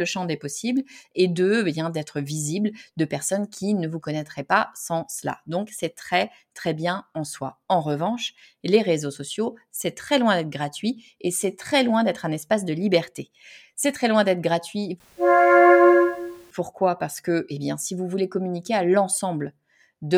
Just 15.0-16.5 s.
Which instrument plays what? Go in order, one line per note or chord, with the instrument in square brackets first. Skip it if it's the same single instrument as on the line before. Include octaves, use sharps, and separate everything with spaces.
[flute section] F4 C#5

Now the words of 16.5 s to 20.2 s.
Pourquoi? Parce que, eh bien, si vous voulez communiquer à l'ensemble de